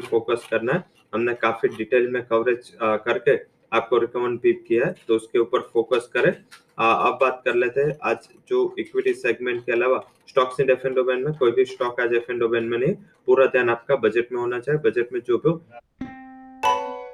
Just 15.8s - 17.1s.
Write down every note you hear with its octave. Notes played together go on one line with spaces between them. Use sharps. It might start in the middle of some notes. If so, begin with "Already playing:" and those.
C4
B4 C#5 F#5 A5 B5